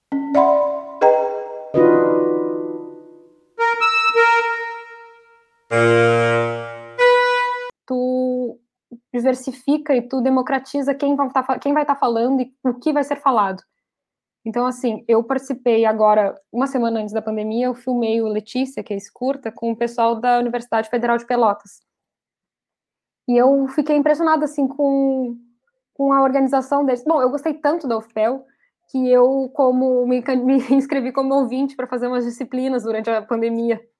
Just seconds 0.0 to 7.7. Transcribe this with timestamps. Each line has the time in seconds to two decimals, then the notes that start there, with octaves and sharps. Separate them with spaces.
0.12 C#4
0.35 D5 E5 F#5 B5 C6
1.01 G#4 B4 D#5 G5 A#5
1.74 D4 D#4 F4 F#4 B4 D#5
3.59 A#4
3.81 E6
4.16 A#4
5.72 A#2
6.99 B4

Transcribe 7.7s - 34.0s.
tu diversifica e tu democratiza quem tá, quem vai estar tá falando e o que vai ser falado. Então, assim, eu participei agora, uma semana antes da pandemia, eu filmei o Letícia, que é esse curta, com o pessoal da Universidade Federal de Pelotas. E eu fiquei impressionada, assim, com, com a organização deles. Bom, eu gostei tanto da UFPEL que eu como me, me inscrevi como ouvinte para fazer umas disciplinas durante a pandemia,